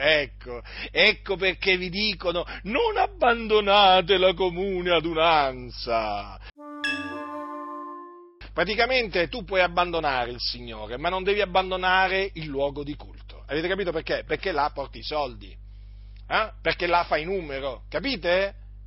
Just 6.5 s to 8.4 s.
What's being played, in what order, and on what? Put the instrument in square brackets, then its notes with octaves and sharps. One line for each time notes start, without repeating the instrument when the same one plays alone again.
[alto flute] D4
[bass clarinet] F#2 [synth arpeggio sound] G#6 E7
[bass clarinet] F4